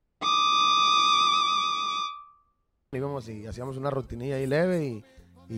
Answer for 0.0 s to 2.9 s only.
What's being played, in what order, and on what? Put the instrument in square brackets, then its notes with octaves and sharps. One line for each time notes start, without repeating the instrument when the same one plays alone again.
[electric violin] D6 D#6